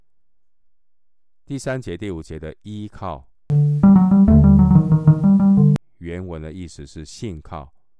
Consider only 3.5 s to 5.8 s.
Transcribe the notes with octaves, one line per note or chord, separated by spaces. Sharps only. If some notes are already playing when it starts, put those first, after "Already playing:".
Already playing: D3
G3
F#3
G3
D#2 D3 A3
G3
F#3
F#3
D#3
D#3
D#3
G3
G3
D3